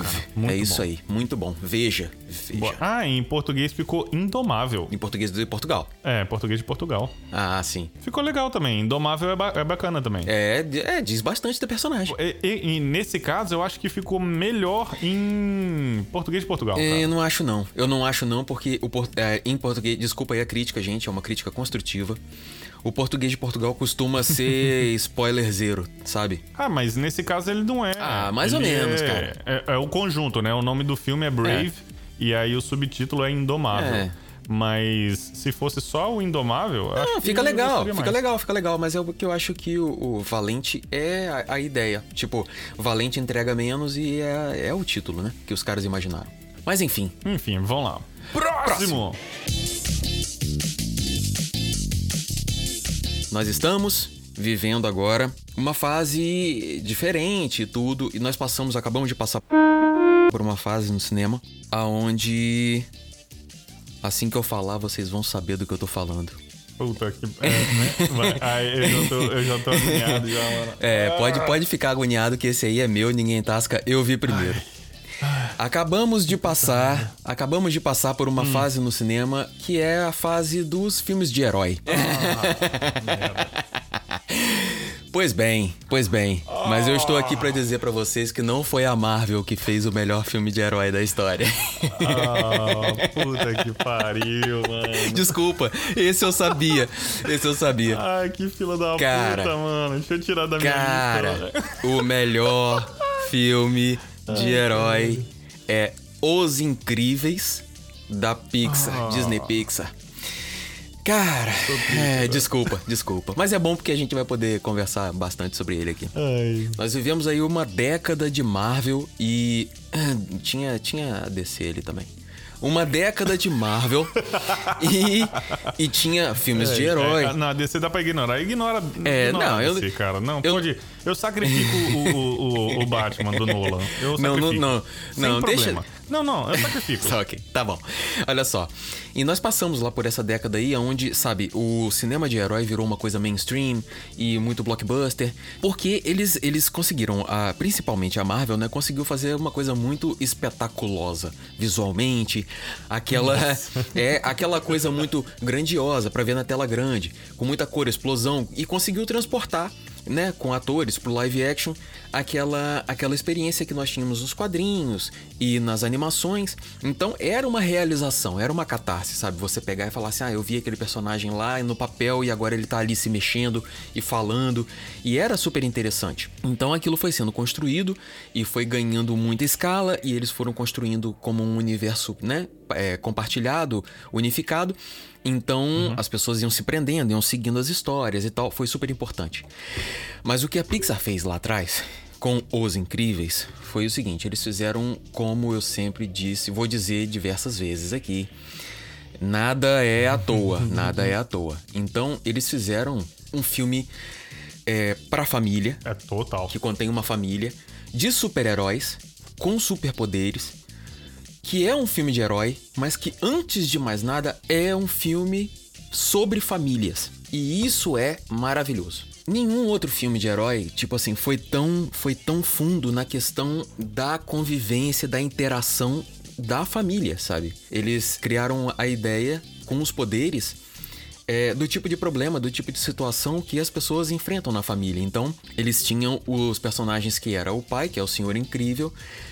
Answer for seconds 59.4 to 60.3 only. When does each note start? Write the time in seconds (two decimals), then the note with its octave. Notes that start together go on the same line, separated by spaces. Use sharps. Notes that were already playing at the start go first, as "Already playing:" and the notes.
59.52 D#4
59.97 F4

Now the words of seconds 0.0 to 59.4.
bom. Muito é isso bom. aí. Muito bom. Veja. Veja. Boa. Ah, em português ficou Indomável. Em português de Portugal. É, português de Portugal. Ah, sim. Ficou legal também. Indomável é, ba- é bacana também. É, é, diz bastante do personagem. E, e- e nesse caso, eu acho que ficou melhor em português de Portugal. É, cara. Eu não acho não. Eu não acho não, porque o por- é, em português, desculpa aí a crítica, gente, é uma crítica construtiva. O português de Portugal costuma ser spoiler zero, sabe? Ah, mas nesse caso ele não é. Ah, mais ou Ele menos, é- cara. É, é o conjunto, né? O nome do filme é Brave e aí o subtítulo é Indomável. É. Mas se fosse só o Indomável, Não, fica legal, fica legal, fica legal, mas é o que eu acho que o, o Valente é a, a ideia. Tipo, Valente entrega menos e é, é o título, né? Que os caras imaginaram. Mas enfim, Enfim, vamos lá. Próximo! nós estamos vivendo agora uma fase diferente e tudo, e nós passamos, acabamos de passar